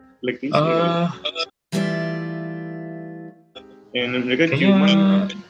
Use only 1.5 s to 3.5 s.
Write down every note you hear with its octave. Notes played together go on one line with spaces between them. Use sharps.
E3 G3 A3 E4 F4 D5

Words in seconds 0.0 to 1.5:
Leklisi Eh,